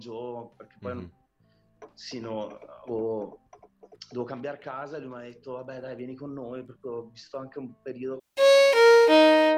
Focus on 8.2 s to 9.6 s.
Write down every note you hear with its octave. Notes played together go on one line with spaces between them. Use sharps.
C#5
A#4
D#4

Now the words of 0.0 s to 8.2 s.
Joe perché poi Mhm. sì, no, ho- devo cambiare casa e lui mi ha detto vabbè dai vieni con noi perché ho visto anche un periodo